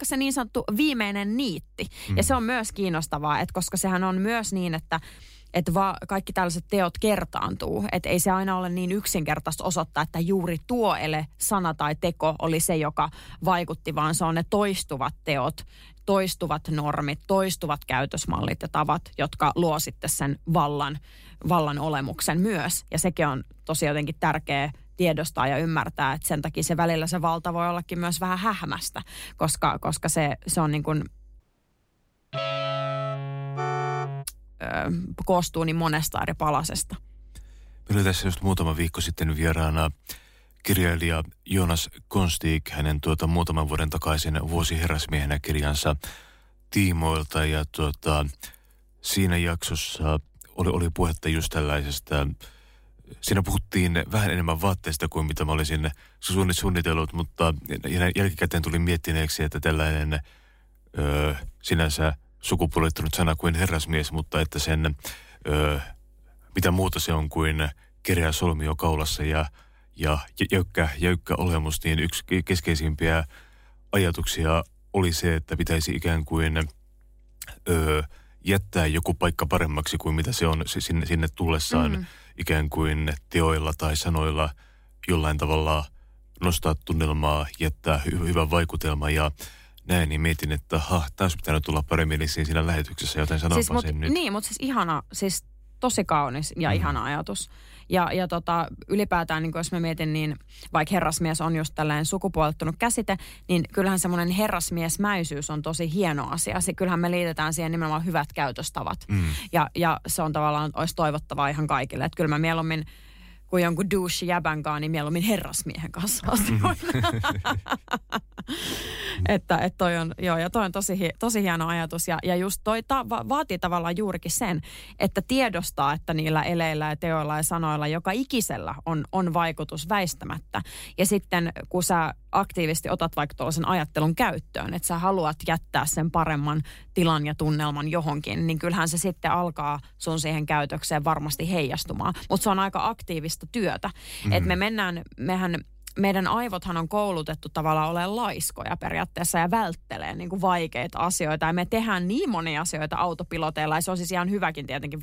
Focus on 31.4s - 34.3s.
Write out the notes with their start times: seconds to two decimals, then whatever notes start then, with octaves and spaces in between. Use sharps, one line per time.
32.34 C#3 C#5 E5
33.57 F#4 A4 D6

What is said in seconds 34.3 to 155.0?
ö, koostuu niin monesta eri palasesta. Oli tässä just muutama viikko sitten vieraana kirjailija Jonas Konstig, hänen tuota muutaman vuoden takaisin vuosiherrasmiehenä kirjansa tiimoilta. Ja tuota, siinä jaksossa oli, oli puhetta just tällaisesta, siinä puhuttiin vähän enemmän vaatteista kuin mitä mä olisin suunnitellut, mutta jälkikäteen tuli miettineeksi, että tällainen ö, sinänsä sukupuolittunut sana kuin herrasmies, mutta että sen ö, mitä muuta se on kuin kereä solmio kaulassa ja, ja jäykkä, jäykkä olemus, niin yksi keskeisimpiä ajatuksia oli se, että pitäisi ikään kuin ö, jättää joku paikka paremmaksi kuin mitä se on sinne, sinne tullessaan mm. ikään kuin teoilla tai sanoilla jollain tavalla nostaa tunnelmaa, jättää hy- hyvän vaikutelman ja näin, niin mietin, että ha, taas pitänyt tulla paremmin siinä lähetyksessä, joten sanonpa siis, mut, sen nyt. Niin, mutta siis ihana, siis tosi kaunis ja mm. ihana ajatus. Ja, ja tota, ylipäätään, niin jos mä mietin, niin vaikka herrasmies on just tällainen sukupuolittunut käsite, niin kyllähän semmoinen herrasmiesmäisyys on tosi hieno asia. Se, kyllähän me liitetään siihen nimenomaan hyvät käytöstavat. Mm. Ja, ja se on tavallaan, olisi toivottavaa ihan kaikille. Että kyllä mä mieluummin kuin jonkun douche jäbän kanssa, niin mieluummin herrasmiehen kanssa että, että toi on, joo, ja toi on tosi, tosi hieno ajatus. Ja, ja just toi ta, va, vaatii tavallaan juurikin sen, että tiedostaa, että niillä eleillä ja teoilla ja sanoilla joka ikisellä on, on vaikutus väistämättä. Ja sitten kun sä aktiivisesti otat vaikka tuollaisen ajattelun käyttöön, että sä haluat jättää sen paremman tilan ja tunnelman johonkin, niin kyllähän se sitten alkaa sun siihen käytökseen varmasti heijastumaan. Mutta se on aika aktiivista työtä. Mm-hmm. Että me mennään, mehän meidän aivothan on koulutettu tavallaan olemaan laiskoja periaatteessa ja välttelee niin kuin vaikeita asioita. Ja me tehdään niin monia asioita autopiloteilla ja se on siis ihan hyväkin tietenkin